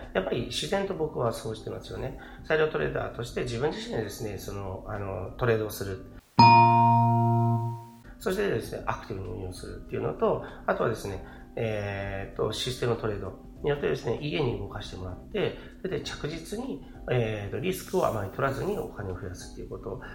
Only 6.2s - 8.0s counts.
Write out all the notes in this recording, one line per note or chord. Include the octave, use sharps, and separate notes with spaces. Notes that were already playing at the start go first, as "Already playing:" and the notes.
A#2 F4 A#5